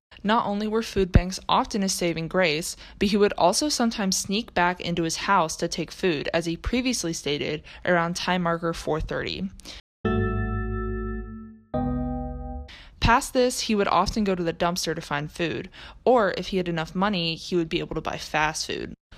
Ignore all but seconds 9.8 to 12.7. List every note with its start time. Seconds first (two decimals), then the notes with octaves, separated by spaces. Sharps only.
10.05 G#1 G2 A3 F#4 E6 A6
11.74 G1 C#2 B3 D#5 G5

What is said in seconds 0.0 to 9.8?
Not only were food banks often a saving grace, but he would also sometimes sneak back into his house to take food, as he previously stated around time marker 430.